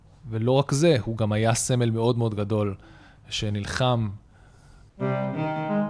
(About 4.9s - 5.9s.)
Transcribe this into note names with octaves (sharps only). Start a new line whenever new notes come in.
C3 G3
D#3
G#3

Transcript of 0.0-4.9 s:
ולא רק זה, הוא גם היה סמל מאוד מאוד גדול שנלחם